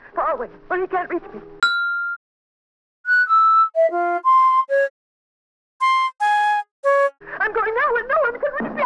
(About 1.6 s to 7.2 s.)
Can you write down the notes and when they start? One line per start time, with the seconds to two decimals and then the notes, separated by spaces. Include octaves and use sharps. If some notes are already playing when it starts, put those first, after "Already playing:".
1.63 F6
3.06 F#6
3.26 E6
3.75 E5
3.90 F4
4.24 C6
4.68 C#5
5.81 C6
6.20 G#5
6.84 C#5